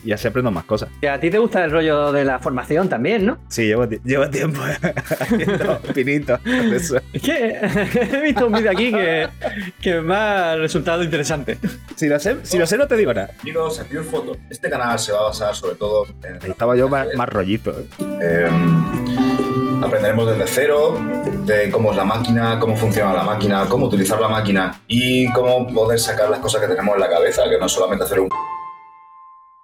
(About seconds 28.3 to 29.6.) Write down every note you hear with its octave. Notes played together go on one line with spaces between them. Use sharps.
A5 C6